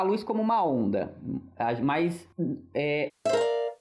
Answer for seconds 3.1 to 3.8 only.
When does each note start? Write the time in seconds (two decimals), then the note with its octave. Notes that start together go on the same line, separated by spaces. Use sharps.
3.25 E5
3.29 C5
3.33 A#4
3.37 F5
3.41 D5